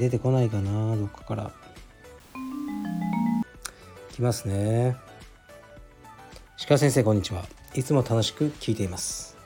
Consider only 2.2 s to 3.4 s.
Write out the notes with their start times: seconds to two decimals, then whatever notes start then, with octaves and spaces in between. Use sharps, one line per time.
2.35 C4
2.52 D4
2.68 G#3
2.85 F3
3.02 G#3
3.13 A#3
3.26 G#3